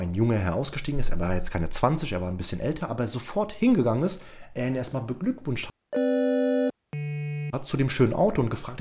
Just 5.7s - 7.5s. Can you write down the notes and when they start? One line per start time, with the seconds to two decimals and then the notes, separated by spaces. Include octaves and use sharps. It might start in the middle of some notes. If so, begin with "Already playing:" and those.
5.93 C4 B4 D5
6.93 D3